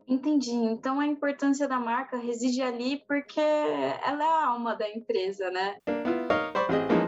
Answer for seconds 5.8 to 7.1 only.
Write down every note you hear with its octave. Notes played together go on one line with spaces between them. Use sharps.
A#3 D4
B3 E4 F4
D#4 A#4 C#5 D#5 F5
C5 D5 B5 C#6
A1 C4 G#4 D#5
E3 F3 G#3 A#3 C#4 D#4